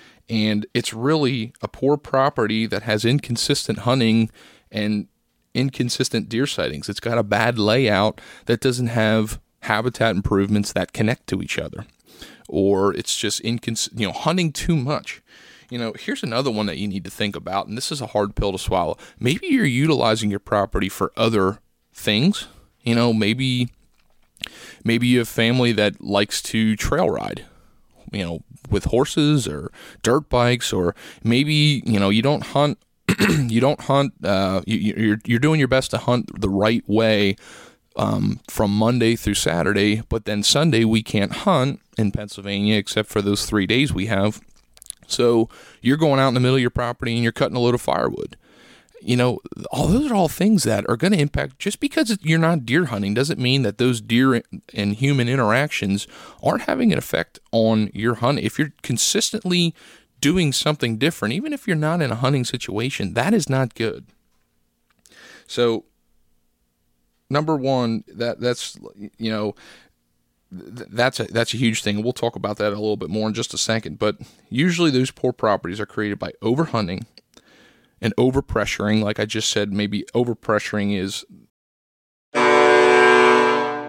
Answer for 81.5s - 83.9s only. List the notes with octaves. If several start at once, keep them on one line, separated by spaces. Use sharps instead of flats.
B2 D3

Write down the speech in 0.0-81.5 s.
And it's really a poor property that has inconsistent hunting and inconsistent deer sightings. It's got a bad layout that doesn't have habitat improvements that connect to each other, or it's just incons- you know hunting too much. You know, here's another one that you need to think about, and this is a hard pill to swallow. Maybe you're utilizing your property for other things. You know, maybe maybe you have family that likes to trail ride. You know, with horses or dirt bikes, or maybe you know you don't hunt. you don't hunt. Uh, you, you're you're doing your best to hunt the right way um, from Monday through Saturday, but then Sunday we can't hunt in Pennsylvania except for those three days we have so you're going out in the middle of your property and you're cutting a load of firewood. You know, all those are all things that are going to impact. Just because you're not deer hunting doesn't mean that those deer and human interactions aren't having an effect on your hunt. If you're consistently doing something different, even if you're not in a hunting situation, that is not good. So, number one, that that's you know that's a that's a huge thing. We'll talk about that a little bit more in just a second. But usually those poor properties are created by overhunting and overpressuring. Like I just said, maybe overpressuring is